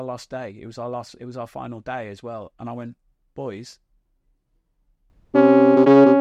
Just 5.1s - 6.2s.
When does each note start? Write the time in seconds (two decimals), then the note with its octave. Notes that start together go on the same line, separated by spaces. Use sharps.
5.34 C3 C#4
5.76 C3
5.86 C#3 C#4
6.06 C3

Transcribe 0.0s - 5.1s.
last day. It was our last, it was our final day as well. And I went, boys,